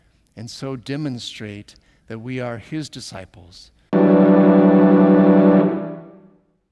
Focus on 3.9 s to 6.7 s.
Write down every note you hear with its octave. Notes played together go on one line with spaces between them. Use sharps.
E3 F#3 G3 D4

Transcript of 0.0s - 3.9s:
and so demonstrate that we are His disciples,